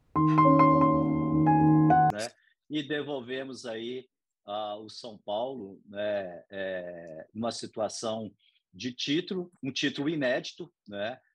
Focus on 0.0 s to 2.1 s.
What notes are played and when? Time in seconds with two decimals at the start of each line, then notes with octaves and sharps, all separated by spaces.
0.16 D#3 C6
0.38 C6
0.45 C#4
0.59 C6
0.74 C#4
0.81 C6
1.03 C#4
1.32 D#3
1.46 G#5
1.61 D#3
1.90 D#3 F#5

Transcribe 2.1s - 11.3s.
né? E devolvemos aí uh, o São Paulo, né, é, numa situação de título, um título inédito, né?